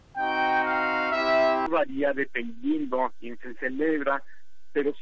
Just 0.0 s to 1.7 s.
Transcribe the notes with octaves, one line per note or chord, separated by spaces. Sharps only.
C4 D#4 F#4 G5
F5
C4 E4 G4 E5